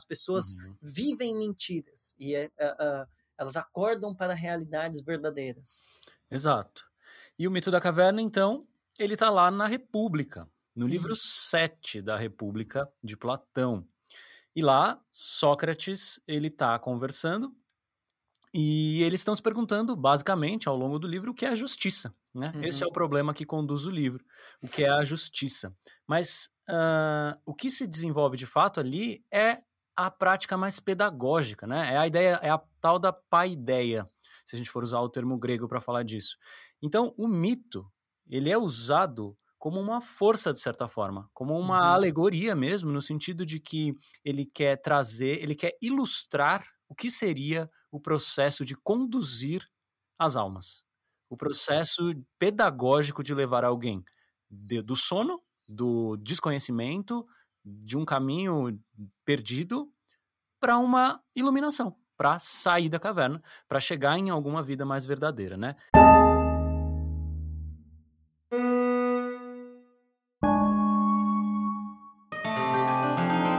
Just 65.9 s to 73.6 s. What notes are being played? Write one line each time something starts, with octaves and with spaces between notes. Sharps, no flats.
D#2 A3 C4 G#4 D#5 A5
B3
G#3 D4 G#5 C#6
D#5
A3
C3
G4
G#5
D4
F2
D#4
C4